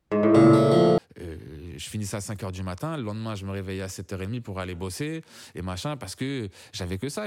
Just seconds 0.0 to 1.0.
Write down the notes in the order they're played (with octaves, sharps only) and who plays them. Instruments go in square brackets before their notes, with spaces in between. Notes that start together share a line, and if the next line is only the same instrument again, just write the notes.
[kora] G#2
A2
[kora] A#2 [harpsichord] C#3
[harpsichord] A3
F3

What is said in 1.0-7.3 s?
Euh, je finissais à 5 heures du matin. Le lendemain, je me réveillais à 7h30 pour aller bosser et machin parce que j'avais que ça.